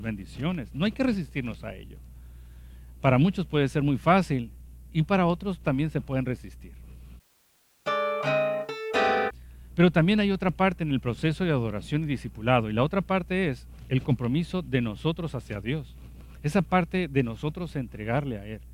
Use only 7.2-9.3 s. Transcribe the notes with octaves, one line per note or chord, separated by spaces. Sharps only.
G#3 A4 D5
D3 G#3 C4 D#5
A4
G2 G#3 A3 B3 C4 G4